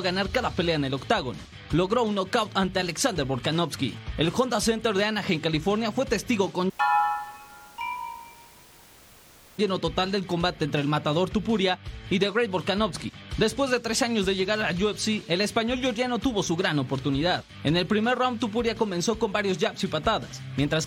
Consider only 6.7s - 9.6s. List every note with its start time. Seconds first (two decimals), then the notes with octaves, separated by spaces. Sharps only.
6.79 G#5 B5 C#6 E6 F6 A6
7.78 A#5 B5 D7